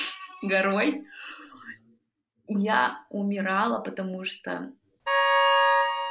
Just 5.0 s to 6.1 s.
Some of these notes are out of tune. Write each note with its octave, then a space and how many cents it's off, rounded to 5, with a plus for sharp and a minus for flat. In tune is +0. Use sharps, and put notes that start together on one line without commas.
C#5 +0 A#5 +20 D#6 -30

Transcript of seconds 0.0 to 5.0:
горой. Я умирала, потому что,